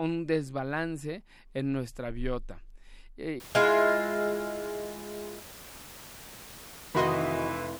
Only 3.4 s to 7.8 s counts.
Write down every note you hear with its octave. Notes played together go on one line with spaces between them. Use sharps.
G#3 E4 F4
F1 D#3 E3 F#4 D#5 B5 C6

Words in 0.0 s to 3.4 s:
un desbalance en nuestra biota. Eh,